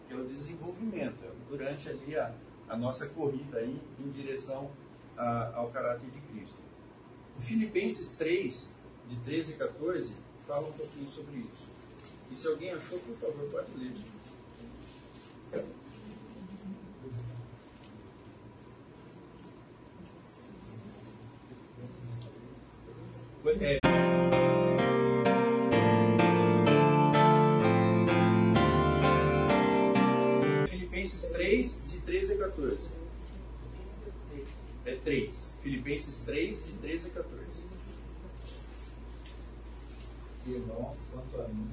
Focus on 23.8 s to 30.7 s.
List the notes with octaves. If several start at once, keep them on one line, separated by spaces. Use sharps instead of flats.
C2 C3 F3 C4 D#4
C2 C3 F3 C4 D#4
C3 G3 A#3
C3 G3 A#3
A2 F3 A#3 D4
A2 F3 A#3 D4
D3 F3 A3 D4 A4
D3 F3 A3 D4 A4
A2 F3 C4
A2 F3 C4
D#2 D3 G3 C4 F4
D#2 D3 G3 C4 F4
C2 C3 G3 A#3 D4
C2 C3 G3 A#3 D4
D3 G3